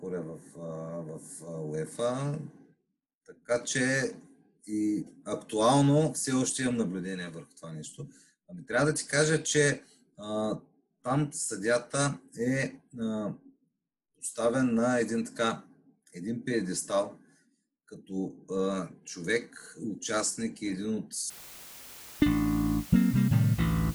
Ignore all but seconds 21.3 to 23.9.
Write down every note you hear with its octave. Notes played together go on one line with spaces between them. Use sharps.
A1 D4
F#3 A#3 C4
C3 G3 A#3
A2 C3 D#3 G3
A1 D2 E3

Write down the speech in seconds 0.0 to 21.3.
Ходя в, в, в УЕФА, така че и актуално все още имам наблюдение върху това нещо. Ами трябва да ти кажа, че а, там съдята е а, поставен на един така, един пиедестал, като а, човек, участник и един от